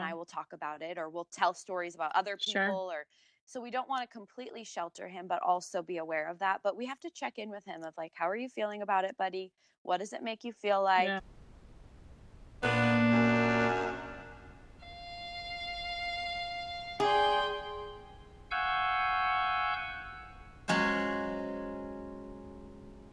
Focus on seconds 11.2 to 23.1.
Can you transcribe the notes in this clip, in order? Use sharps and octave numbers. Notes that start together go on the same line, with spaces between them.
A#2 A#3 B3 D4
F#2
F5
G#4 D5 G5 C6
F5 F#5 G#5 C#6 E6 G6
F#3 G#3 C#4 F4 C5